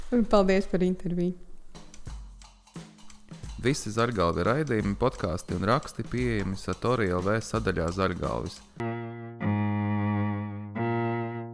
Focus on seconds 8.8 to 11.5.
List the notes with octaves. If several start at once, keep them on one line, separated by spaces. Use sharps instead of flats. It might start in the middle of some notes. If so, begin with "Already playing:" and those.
Already playing: A#2
G#2
A#2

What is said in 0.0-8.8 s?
Paldies par interviju. Visi zargalvi raidījumi, podkāsti un raksti pieejami Satorija LV sadaļā Zargalvis.